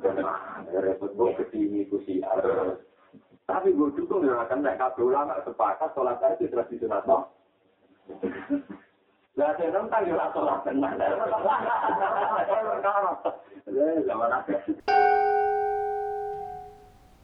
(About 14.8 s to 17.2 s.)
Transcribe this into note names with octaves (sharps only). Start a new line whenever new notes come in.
G#4 F#5 G5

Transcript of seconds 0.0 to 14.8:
Repot kok kesini kusiar. Tapi gue dukung ya kan nek kabeh ulama sepakat sholat itu tradisi sunat no. Lah saya sholat tenan. Ya zaman akhir